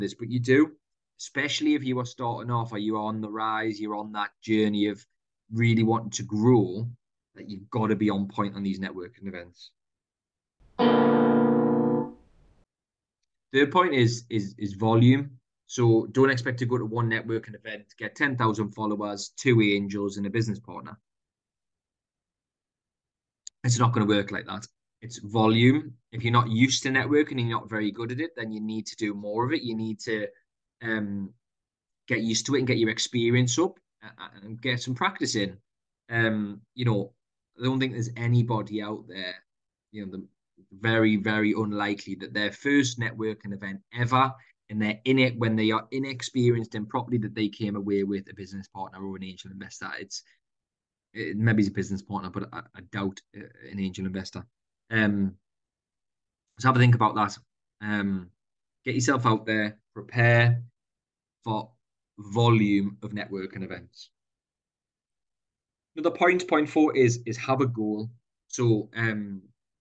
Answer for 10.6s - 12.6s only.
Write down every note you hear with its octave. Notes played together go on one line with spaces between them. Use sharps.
A#2 D3 A#3 B3